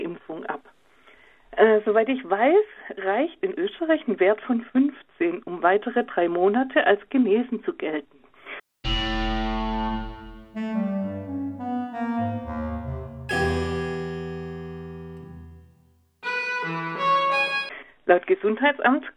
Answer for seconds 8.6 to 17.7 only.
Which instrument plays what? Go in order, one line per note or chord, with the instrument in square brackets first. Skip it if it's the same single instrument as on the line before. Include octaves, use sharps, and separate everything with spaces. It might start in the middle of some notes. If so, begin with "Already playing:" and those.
[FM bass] E1 [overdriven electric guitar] A2
[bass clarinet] A3
G3
G2
C#4
B3
A#3
G#2
D#2
C3
[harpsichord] E2 G4 G#5
[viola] B4
E3
C#5
G#5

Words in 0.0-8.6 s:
Impfung ab. Äh, soweit ich weiß, reicht in Österreich ein Wert von 15, um weitere drei Monate als genesen zu gelten.